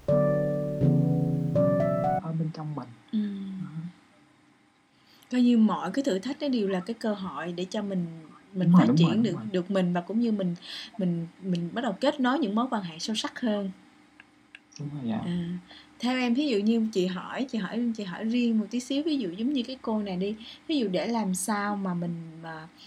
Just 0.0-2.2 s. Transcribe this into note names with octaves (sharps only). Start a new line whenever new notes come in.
D3 F#3 B3 D5
C#3 E3 B3
B2 F#3 C#4 D5
E5
F#5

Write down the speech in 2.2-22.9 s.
ở bên trong mình Ừ. coi như mọi cái thử thách đó đều là cái cơ hội để cho mình mình Đúng rồi, phát đúng triển rồi, được rồi. được mình và cũng như mình mình mình bắt đầu kết nối những mối quan hệ sâu sắc hơn đúng rồi dạ à, theo em ví dụ như chị hỏi chị hỏi chị hỏi riêng một tí xíu ví dụ giống như cái cô này đi ví dụ để làm sao mà mình mà